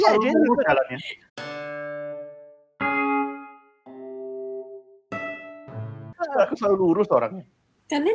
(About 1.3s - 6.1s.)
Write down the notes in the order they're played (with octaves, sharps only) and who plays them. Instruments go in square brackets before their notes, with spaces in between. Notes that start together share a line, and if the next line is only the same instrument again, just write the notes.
[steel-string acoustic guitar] D3
[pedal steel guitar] C#4 G#4
[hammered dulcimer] C3
[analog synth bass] D4 [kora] E5
[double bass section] A2 [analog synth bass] C#3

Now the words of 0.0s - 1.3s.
selalu Jennifer. lurus jalannya.